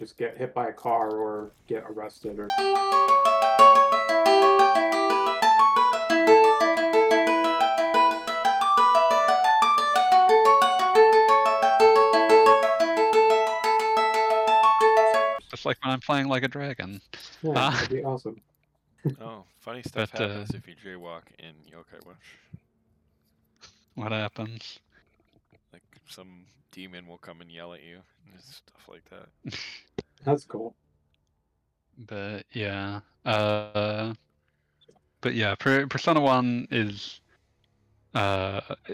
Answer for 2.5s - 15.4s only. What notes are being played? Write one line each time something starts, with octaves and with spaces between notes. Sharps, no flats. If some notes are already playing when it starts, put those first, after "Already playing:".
Already playing: G5
G4
G4
C#5
C#5
E5
G5
C#5
C#5
E5
E4
G4
C#5
G5
E4
G4
B4
E5
A5
C#6
B4
E5
E4
A4
D5
E4
E4
A4
E4
B4
E5
G5
E4
B4
B4
E5
G5
D6
B4
E5
D5
F#5
A5
D6
D5
F#5
F#4
A4
C#5
F#5
F#4
A4
A4
C#5
E5
G5
A4
C#5
E4
A4
C#5
E5
E4
A4
A4
E5
B5
A4
A4
E5
A4
E5
A5
C#6
A4
E5
C#5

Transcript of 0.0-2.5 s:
just get hit by a car or get arrested or.